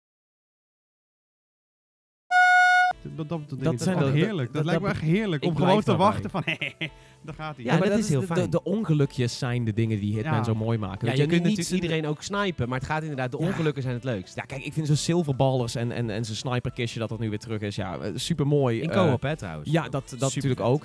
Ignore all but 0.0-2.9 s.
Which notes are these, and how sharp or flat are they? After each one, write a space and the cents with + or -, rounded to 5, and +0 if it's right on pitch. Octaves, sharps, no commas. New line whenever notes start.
F#5 -30